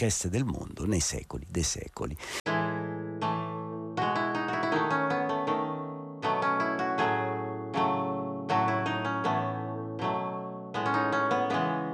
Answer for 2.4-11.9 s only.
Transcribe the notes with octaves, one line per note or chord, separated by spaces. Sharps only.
A2 E3 G#3 E4
A2 E3 A3
B2 G#3 F#4
E4
D#4
E4 F#4
E4
D#3 A3 D#4
C#4
B3
A3
D#3 A3
B2 F#3 A3 B3
C#4
E4
F#4
A2 F#3 A3 G#4
C#3 F#3 A3
A2 F#3 A3 F#4
E4
D#4
C#4
A2 E3 A3 B3
B2 F#3 A3
A2 G#3 B3
C#4
D#4
C#4
B3
C#3 E3 G#3 B3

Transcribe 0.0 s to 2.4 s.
orchestre del mondo nei secoli dei secoli.